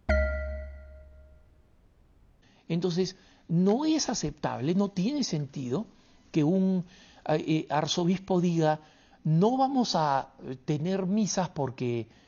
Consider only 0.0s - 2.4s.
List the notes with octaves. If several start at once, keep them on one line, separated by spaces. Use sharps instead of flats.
C#2 D#5 F6 B6